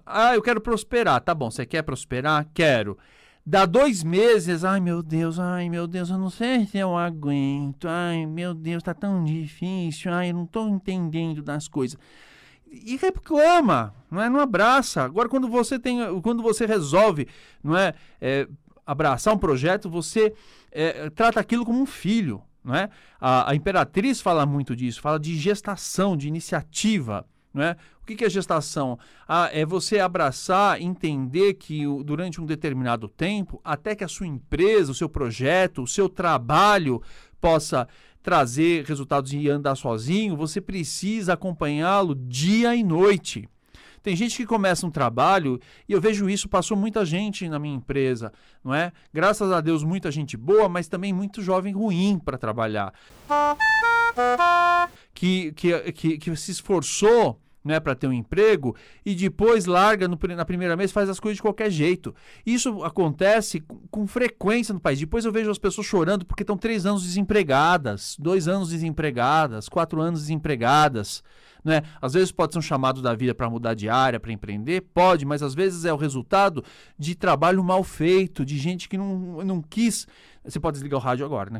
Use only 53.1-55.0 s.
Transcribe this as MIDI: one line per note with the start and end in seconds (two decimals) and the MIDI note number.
53.30 53.52 62
53.60 53.80 81
53.82 54.09 70
54.18 54.34 59
54.39 54.84 65